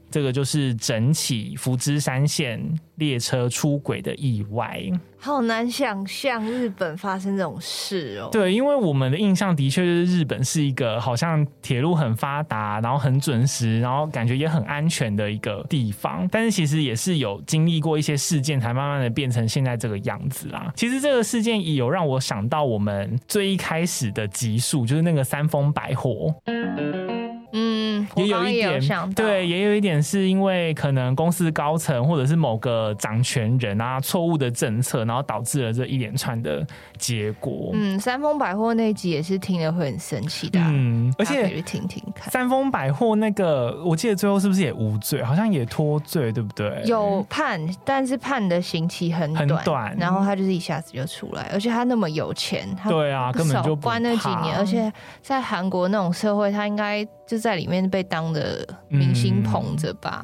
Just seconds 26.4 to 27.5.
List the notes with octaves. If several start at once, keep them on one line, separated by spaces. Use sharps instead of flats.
A#3
F#2
D3
F#3
A#3